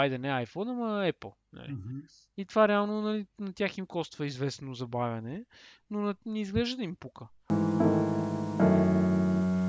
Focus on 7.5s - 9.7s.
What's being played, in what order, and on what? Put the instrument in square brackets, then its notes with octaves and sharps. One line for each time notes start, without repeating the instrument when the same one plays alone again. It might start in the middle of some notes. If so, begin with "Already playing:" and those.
Already playing: [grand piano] G#2 E3 [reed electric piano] D#3 A3 E4
[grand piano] G#2 [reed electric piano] D#3 A3 E4
[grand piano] F#2 [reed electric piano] D#3 A3 E4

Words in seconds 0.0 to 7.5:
айде не iPhone, ама Apple. Нали. Мгм. И това реално нали, на тях им коства известно забавяне, но на, не изглежда да им пука.